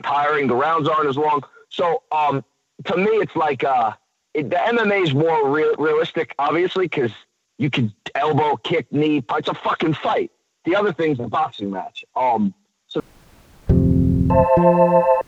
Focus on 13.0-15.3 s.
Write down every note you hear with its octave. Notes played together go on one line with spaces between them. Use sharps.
D1 F2 C3
C5 E5 A5
F3